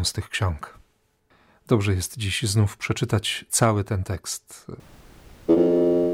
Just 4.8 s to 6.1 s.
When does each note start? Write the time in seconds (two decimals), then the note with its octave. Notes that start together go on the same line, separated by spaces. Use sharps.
5.48 E2
5.56 F2